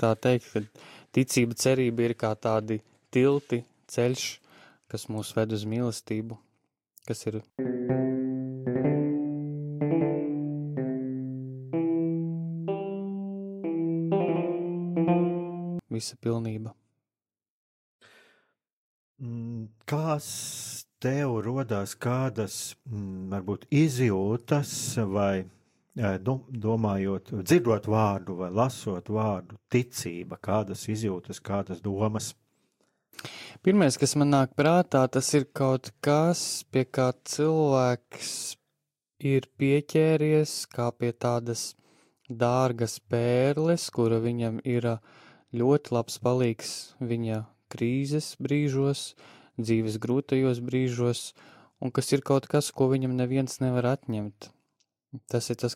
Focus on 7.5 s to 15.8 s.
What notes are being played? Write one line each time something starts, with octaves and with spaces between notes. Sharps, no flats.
C3
B2
C3
B2
C3
D3
D3
E3
D3
C3
E3
G3
E3
G3
F3
E3
F3
E3
F3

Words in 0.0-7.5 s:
tā teikt, ka ticība, cerība ir kā tādi tilti, ceļš, kas mūs ved uz mīlestību, kas ir